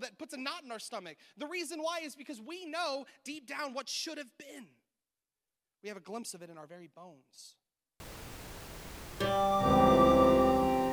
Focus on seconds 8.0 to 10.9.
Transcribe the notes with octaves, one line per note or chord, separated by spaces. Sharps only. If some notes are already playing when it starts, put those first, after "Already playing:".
G3 D6
C#2 E3 C4 G4 A#5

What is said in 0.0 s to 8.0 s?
that puts a knot in our stomach. The reason why is because we know deep down what should have been. We have a glimpse of it in our very bones.